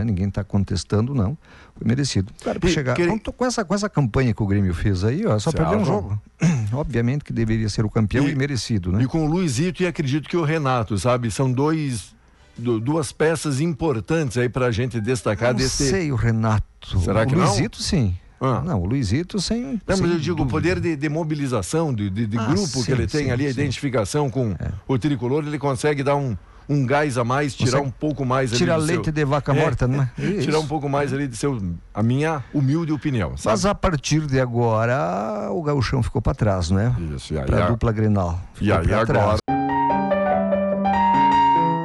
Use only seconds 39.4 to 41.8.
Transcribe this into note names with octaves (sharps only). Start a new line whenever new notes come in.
C#3 G5
A#5
G3 G5
D5
F#5
G3 E5
D5
G3
G5
A#5
C#3 A#5
A#5
E3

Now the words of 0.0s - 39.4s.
Ninguém está contestando, não. Foi merecido. Cara, pra E chegar. que- Com, essa, com essa campanha que o Grêmio fez aí, ó, só perdeu um jogo. Obviamente que deveria ser o campeão e, merecido, né? E com o Luizito e acredito que o Renato, sabe? São dois du- duas peças importantes aí pra gente destacar não desse sei o Renato. Será que o não? Luizito, sim. Ah. Não, o Luizito sem. Não, mas sem eu digo, o dúvida. poder de, de mobilização, de, de- de Ah, grupo sim, que ele tem sim, ali, a identificação com o tricolor, ele consegue dar um, um gás a mais, tirar Consegue um pouco mais ali tirar leite seu- de vaca morta, né? Isso. Tirar um pouco mais ali de seu, a minha humilde opinião, sabe? Mas a partir de agora, o gauchão ficou para trás, né? Isso, e aí Para a- dupla Grenal. E aí pra trás.